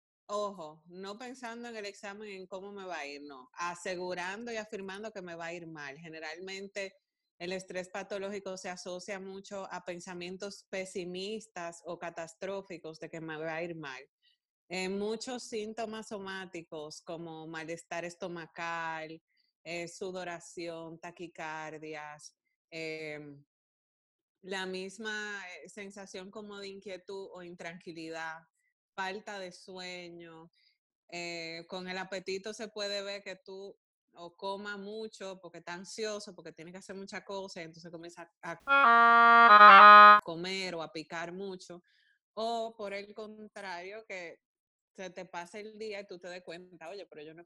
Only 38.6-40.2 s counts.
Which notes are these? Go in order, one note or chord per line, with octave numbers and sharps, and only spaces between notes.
C#4
A#3
G#3
G#3
G3
G#3